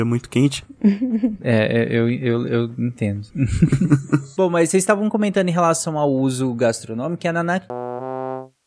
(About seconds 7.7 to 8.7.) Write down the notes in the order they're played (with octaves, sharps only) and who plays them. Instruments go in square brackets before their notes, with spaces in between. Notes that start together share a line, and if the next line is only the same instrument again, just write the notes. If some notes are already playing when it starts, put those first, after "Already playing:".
Already playing: [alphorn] B2
C3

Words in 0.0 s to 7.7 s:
muito quente. É, é, eu, eu, eu entendo. Bom, mas vocês estavam comentando em relação ao uso gastronômico, e a Nanak